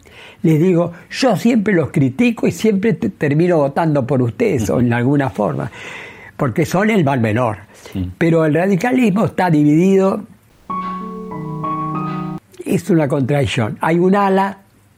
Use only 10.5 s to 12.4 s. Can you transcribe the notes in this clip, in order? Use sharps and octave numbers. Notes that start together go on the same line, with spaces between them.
F#3 C#6
A3
D#3 B5
D#3 C#6
F#3 D#6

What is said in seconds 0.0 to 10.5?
les digo, yo siempre los critico y siempre termino votando por ustedes o en alguna forma, porque son el mal menor. Pero el radicalismo está dividido,